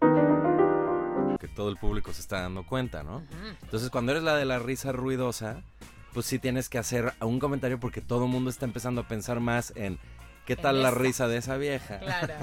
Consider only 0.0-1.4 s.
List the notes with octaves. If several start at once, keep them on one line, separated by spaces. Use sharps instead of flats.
D#3 B3 D#4
D4
D#4
F4
G4
F4
D3 G3 C4